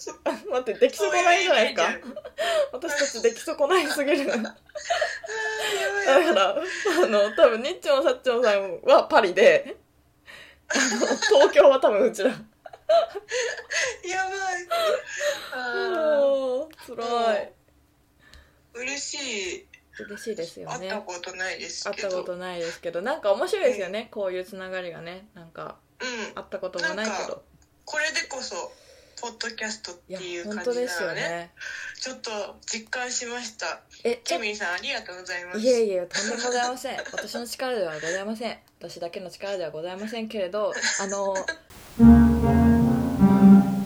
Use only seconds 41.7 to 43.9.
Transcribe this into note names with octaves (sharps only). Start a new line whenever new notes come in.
D2 C#3 A#3
E2 C#3 A#3
F2 C#3
F2 C#3 G3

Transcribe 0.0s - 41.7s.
待って出来損ないじゃないですか私たち出来損ないすぎる。だからあの多分ニッチもサッチもさんはパリで東京は多分うちらやばい。あもう辛い。ー嬉しい嬉しいですよね。会ったことないです会っけどたことないですけど。なんか面白いですよね、こういうつながりがね。なんかうん。会ったこともないけど。これでこそポッドキャストっていう本感じ当ですよねね。ちょっと実感しました。えケミーさんありがとうございます。いえいえとんでもございません。私の力ではございません。私だけの力ではございませんけれどあの